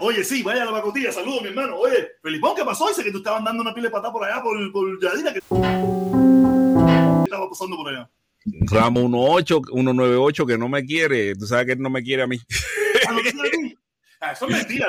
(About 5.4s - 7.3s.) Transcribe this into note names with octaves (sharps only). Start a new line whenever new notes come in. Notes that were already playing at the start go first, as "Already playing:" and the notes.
F#3
G4
C4
C4
E3
D4